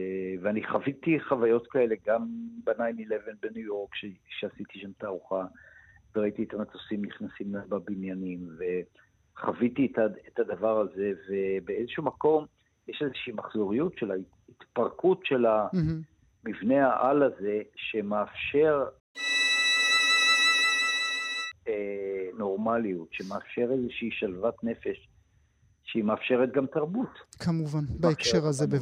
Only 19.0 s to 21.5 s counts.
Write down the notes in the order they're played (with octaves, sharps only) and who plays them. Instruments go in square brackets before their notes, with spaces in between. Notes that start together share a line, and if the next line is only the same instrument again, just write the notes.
[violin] E6 B6